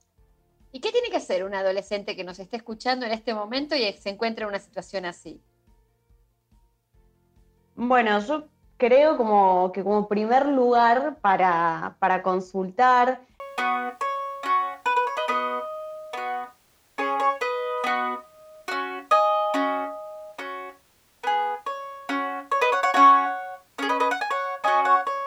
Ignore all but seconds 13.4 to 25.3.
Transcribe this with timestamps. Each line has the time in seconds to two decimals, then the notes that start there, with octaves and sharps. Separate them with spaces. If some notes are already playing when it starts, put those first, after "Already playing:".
Already playing: C#5
13.58 B3 F#4
14.01 C#5
14.43 C#4 F#4
14.86 B4
14.96 B4
15.07 C#5
15.17 B4 D#5
15.28 B3 F#4 B4 D#5
16.13 B3 F#4
16.98 C#4 G#4 C#5
17.20 C#5
17.41 B4 D#5
17.84 B3 F#4
18.68 C#4 F#4
19.11 D#5 G#5
19.54 C#4 F#4
20.38 C#4 F#4
21.23 B3 G#4
21.66 C#5
22.09 C#4 F#4
22.52 C#5
22.61 B4 D#5
22.72 C#5 F#5
22.83 C#5 F#5
22.94 C#4 F#4 C#5 F#5
23.78 C#4 G#4 C#5
23.89 B4 D#5
24.00 B4 D#5
24.11 F#5
24.21 G#5
24.31 C#5 F#5
24.64 C#4 F#4 D#5 G#5
24.85 C#5 F#5
25.07 C#5